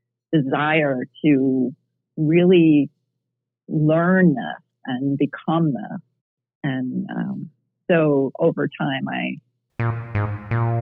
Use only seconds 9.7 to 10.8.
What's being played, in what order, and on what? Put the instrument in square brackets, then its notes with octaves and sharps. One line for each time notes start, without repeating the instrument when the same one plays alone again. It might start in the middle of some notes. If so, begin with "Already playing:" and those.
[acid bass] A#2
G#2
A#2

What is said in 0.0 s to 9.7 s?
desire to really learn this and become this. And um, so over time, I